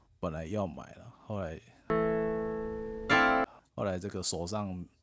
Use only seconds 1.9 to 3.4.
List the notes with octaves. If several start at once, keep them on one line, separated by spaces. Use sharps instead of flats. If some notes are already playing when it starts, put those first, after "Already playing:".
Already playing: E3 A3 E4 A4
C4 E4 A4 D5 F5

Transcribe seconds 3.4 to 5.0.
后来这个手上